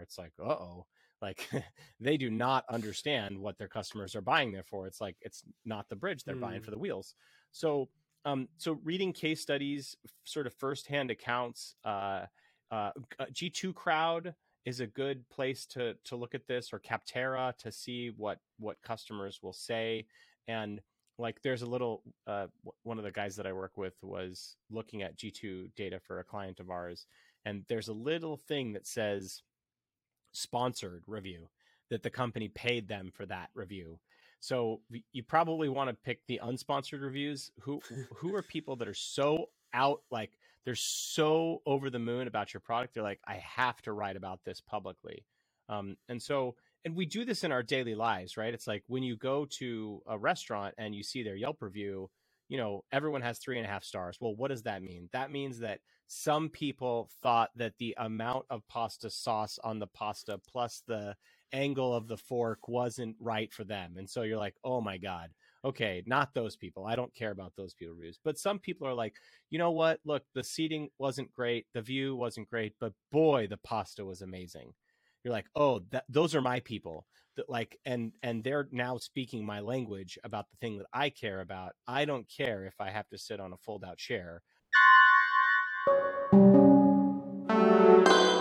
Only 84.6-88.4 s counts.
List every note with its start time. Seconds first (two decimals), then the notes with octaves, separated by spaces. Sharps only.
84.73 C6 C#6 F#6 G6 A6 A#6
85.87 C#5
86.33 G3
86.54 C#4
87.49 F#3 G3 A3 F#4
88.06 C4 D#4 E4 B4 C5 G6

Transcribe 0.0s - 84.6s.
It's like, uh oh, like they do not understand what their customers are buying there for. It's like it's not the bridge they're mm. buying for the wheels. So, um, so reading case studies, sort of firsthand accounts, uh, uh, G2 Crowd is a good place to to look at this, or Capterra to see what what customers will say and like there's a little uh, one of the guys that i work with was looking at g2 data for a client of ours and there's a little thing that says sponsored review that the company paid them for that review. So you probably want to pick the unsponsored reviews. Who who are people that are so out like they're so over the moon about your product they're like i have to write about this publicly. Um, and so and we do this in our daily lives, right? It's like when you go to a restaurant and you see their Yelp review, you know, everyone has three and a half stars. Well, what does that mean? That means that some people thought that the amount of pasta sauce on the pasta plus the angle of the fork wasn't right for them. And so you're like, oh my God, okay, not those people. I don't care about those people reviews. But some people are like, you know what? Look, the seating wasn't great, the view wasn't great, but boy, the pasta was amazing you're like oh that, those are my people. That like and and they're now speaking my language about the thing that i care about. I don't care if i have to sit on a fold out chair.